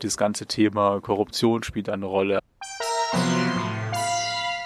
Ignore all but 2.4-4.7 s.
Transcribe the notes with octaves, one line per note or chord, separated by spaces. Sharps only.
G5
A#4 E5 A#5
C3 F3 F#3 B3 C6
A2
F5 B5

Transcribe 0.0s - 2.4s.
Das ganze Thema Korruption spielt eine Rolle.